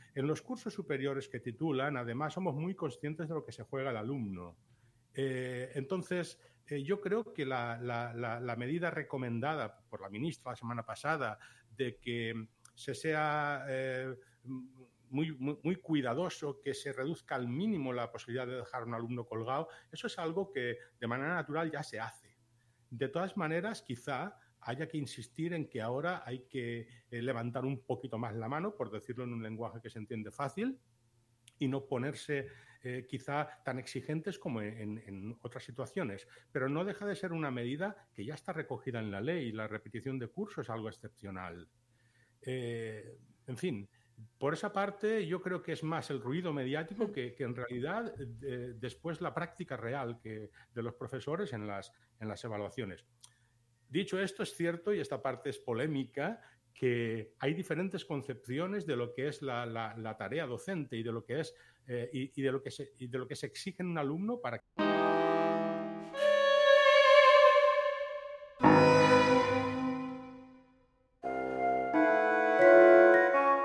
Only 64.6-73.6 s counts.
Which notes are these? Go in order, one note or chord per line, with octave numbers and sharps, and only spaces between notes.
E3 G#3 D#4 G4 D#5
C#5 D5
G#1 C4 B4 A#5
C2 F5
A3 D#4 E4 B4 F#5
A3 F4 C#5 B6
A#6
C#4 C#6